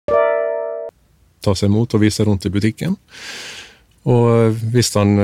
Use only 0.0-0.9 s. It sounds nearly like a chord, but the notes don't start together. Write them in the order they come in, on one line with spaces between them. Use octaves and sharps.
D5 A#4 E5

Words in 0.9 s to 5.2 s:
ta seg imot og vise rundt i butikken. Og hvis han